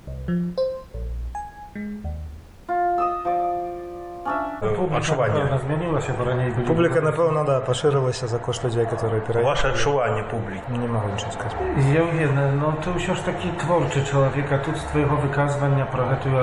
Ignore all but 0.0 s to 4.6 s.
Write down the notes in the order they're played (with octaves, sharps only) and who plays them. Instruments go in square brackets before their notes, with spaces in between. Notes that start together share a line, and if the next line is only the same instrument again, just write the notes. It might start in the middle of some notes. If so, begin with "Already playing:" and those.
[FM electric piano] C2
F3
C5
A#1
G#5
G#3
D#2
[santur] F4
D#5 D#6 E6
F3 D5
C#4 D4 E5